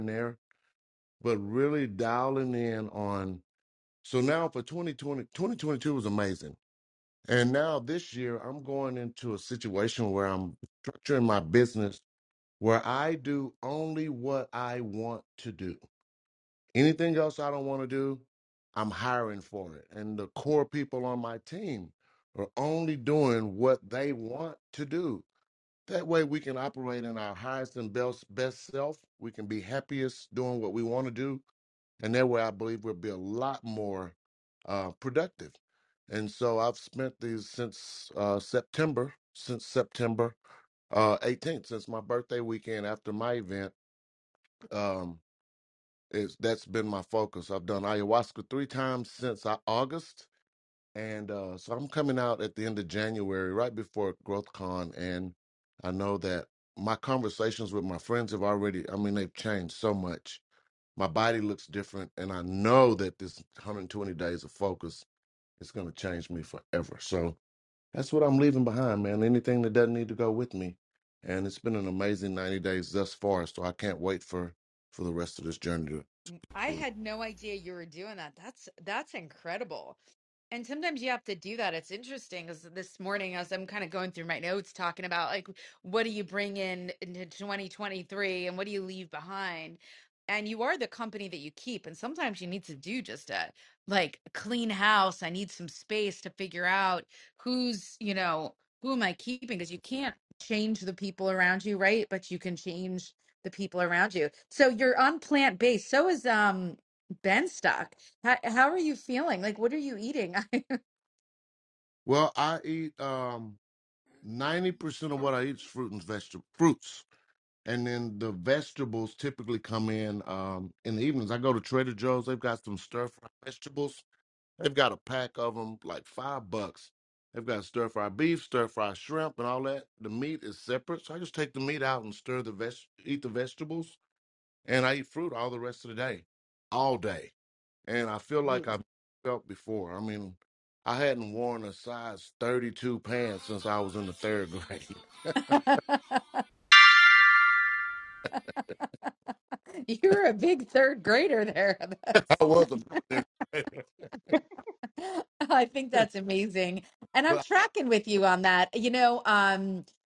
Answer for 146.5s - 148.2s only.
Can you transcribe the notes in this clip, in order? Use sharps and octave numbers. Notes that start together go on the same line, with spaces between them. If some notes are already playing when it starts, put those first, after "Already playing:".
D6 F6 G6 A6 B6 C7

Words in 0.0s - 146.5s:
and there, but really dialing in on. So now for 2020, 2022 was amazing. And now this year, I'm going into a situation where I'm structuring my business where I do only what I want to do. Anything else I don't want to do, I'm hiring for it. And the core people on my team are only doing what they want to do. That way we can operate in our highest and best best self. We can be happiest doing what we want to do. And that way I believe we'll be a lot more uh, productive. And so I've spent these since uh, September, since September uh, 18th, since my birthday weekend after my event. Um, is that's been my focus. I've done ayahuasca three times since August and uh, so I'm coming out at the end of January, right before GrowthCon, and I know that my conversations with my friends have already, I mean, they've changed so much. My body looks different, and I know that this 120 days of focus is going to change me forever. So that's what I'm leaving behind, man. Anything that doesn't need to go with me. And it's been an amazing 90 days thus far, so I can't wait for for the rest of this journey to mm, I conclude. had no idea you were doing that. That's that's incredible. And sometimes you have to do that. It's interesting because this morning, as I'm kind of going through my notes, talking about like, what do you bring in into 2023 and what do you leave behind? And you are the company that you keep. And sometimes you need to do just a like clean house. I need some space to figure out who's, you know, who am I keeping? Because you can't change the people around you, right? But you can change the people around you. So you're on plant based. So is um Ben stuck. How, how are you feeling? Like, what are you eating? Well, I eat um 90% of what I eat is fruit and vegetable fruits and then the vegetables typically come in um in the evenings. I go to Trader Joe's. They've got some stir fry vegetables. They've got a pack of them, like five bucks. They've got stir fry beef, stir fry shrimp, and all that. The meat is separate, so I just take the meat out and stir the veg, eat the vegetables, and I eat fruit all the rest of the day, all day. And I feel like You- I felt before. I mean, I hadn't worn a size 32 pants since I was in the third grade.